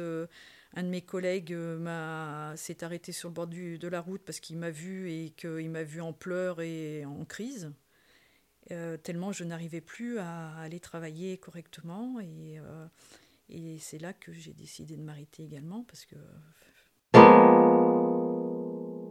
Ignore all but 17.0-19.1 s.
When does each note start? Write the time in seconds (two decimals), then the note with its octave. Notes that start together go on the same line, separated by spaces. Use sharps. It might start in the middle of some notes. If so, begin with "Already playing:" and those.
17.14 F3 G#3 A#3 B3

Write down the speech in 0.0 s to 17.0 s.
Euh, un de mes collègues euh, s'est arrêté sur le bord de la route parce qu'il m'a vu et qu'il m'a vu en pleurs et en crise. tellement je n'arrivais plus à aller travailler correctement et, et c'est là que j'ai décidé de m'arrêter également parce que